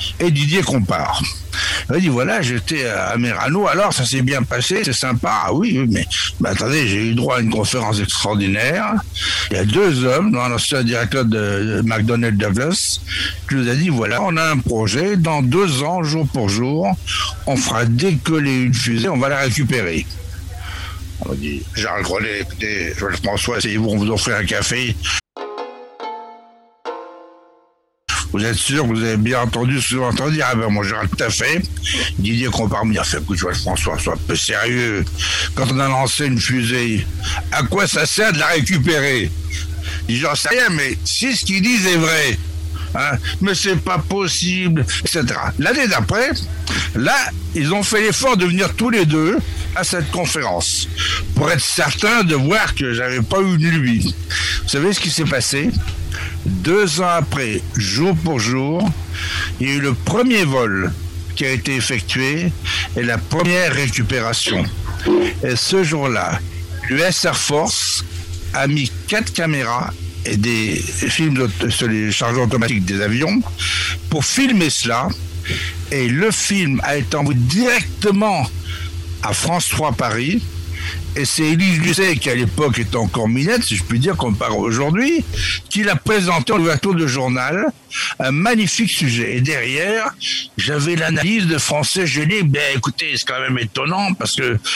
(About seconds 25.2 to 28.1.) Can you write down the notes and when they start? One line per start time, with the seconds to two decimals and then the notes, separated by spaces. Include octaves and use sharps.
25.37 G#3 F4 G#4
25.58 B3 G#4
26.00 A#3 A4
26.85 E3 F3 A#4